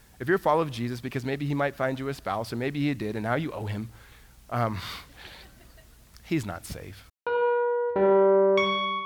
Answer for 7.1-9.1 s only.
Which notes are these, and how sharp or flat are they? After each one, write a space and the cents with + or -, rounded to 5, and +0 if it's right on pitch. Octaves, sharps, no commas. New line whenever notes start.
B4 -45
G3 -10
C#6 +10